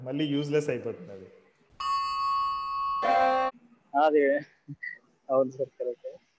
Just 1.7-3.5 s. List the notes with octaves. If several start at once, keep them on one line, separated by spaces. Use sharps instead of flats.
C#6 D#6
C4 D5 F5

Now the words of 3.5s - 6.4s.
అది. అవును sir correct.